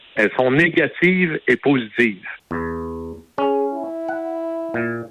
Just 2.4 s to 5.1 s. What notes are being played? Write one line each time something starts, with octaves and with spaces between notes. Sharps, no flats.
E2
C#4 G#4
E4
F#5
A#2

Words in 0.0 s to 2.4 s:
Elles sont négatives et positives.